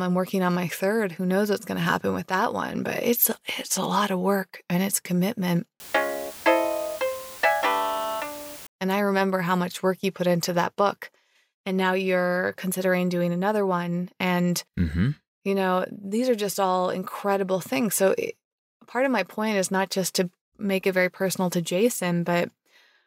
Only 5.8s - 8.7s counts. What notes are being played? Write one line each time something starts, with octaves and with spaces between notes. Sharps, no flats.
G#3 C#4 F4
E4 A4 C5 D#5
C5
D5 E5 F#5 G#5
A3 D4 G4 B4
D4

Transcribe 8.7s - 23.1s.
And I remember how much work you put into that book and now you're considering doing another one and mm-hmm. you know these are just all incredible things so it, part of my point is not just to make it very personal to jason but